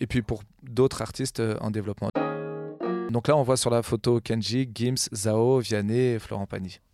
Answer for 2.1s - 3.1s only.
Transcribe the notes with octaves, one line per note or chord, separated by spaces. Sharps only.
D#3 A#3 C#4 G#4 C5
F#3 A#3 F4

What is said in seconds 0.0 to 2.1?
Et puis pour d'autres artistes en développement.